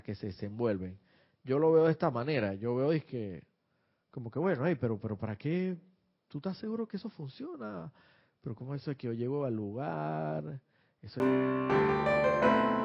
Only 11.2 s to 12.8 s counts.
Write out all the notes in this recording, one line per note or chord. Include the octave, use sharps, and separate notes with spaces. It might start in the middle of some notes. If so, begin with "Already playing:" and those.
Already playing: C2 C3 G3 D4
D2 D3 G3 G4
G4
D5
C5
B1 B2 A3 C4 E4 B4